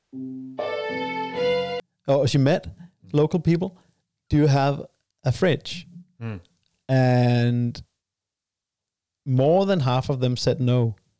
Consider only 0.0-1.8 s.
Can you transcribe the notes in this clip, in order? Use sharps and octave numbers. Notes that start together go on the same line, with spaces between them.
C3
A4 B4 D5
F1 B4
F#1 B4 F5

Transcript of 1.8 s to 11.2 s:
or she met, local people, do you have a fridge? Mm. And more than half of them said no.